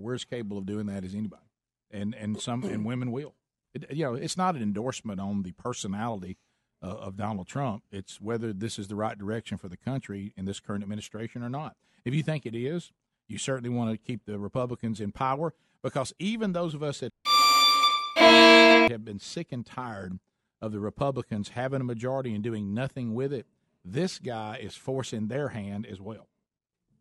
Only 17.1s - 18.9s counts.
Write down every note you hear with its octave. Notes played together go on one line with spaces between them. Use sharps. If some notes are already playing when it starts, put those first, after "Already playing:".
D6
A#3 E4